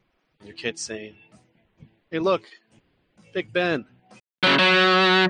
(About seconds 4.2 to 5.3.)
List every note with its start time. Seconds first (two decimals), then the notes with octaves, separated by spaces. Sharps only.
4.44 C#3 F#3
4.59 F#3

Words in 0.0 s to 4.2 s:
And your kids saying, "Hey, look, Big Ben,